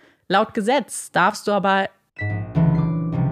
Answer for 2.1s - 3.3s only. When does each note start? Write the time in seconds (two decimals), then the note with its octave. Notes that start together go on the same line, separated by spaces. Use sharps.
2.16 G#2 B6 E7
2.30 A#1
2.55 C#2 D3 E3 F#3
2.75 D6 C7
3.12 C#2 C3 F3 G3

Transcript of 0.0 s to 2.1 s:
Laut Gesetz darfst du aber